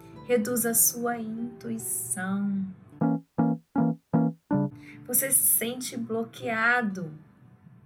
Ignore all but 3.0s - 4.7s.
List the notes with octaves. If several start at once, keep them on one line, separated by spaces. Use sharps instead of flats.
E3 A#3 C#4
E3 A#3 C#4
E3 A#3 C#4
E3 A#3 C#4
C#3 G3 D4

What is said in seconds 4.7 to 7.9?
Você se sente bloqueado,